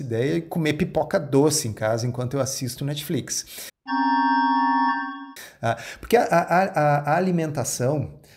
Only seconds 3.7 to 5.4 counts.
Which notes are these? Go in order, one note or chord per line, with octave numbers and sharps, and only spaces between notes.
C4 C#4 A#5 C#6 G6 A6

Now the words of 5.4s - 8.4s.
Ah, porque a, a, a, a, alimentação,